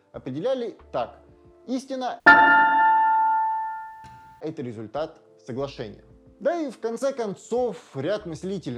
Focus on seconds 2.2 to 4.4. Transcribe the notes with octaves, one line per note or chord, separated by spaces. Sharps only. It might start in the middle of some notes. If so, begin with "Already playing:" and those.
A5 F6 A6